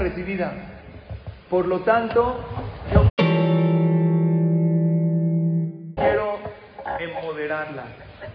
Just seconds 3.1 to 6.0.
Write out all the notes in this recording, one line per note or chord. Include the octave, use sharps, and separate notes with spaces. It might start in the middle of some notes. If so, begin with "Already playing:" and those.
E3 F3 G3 A4 A#4 C#5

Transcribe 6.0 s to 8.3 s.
quiero empoderarla.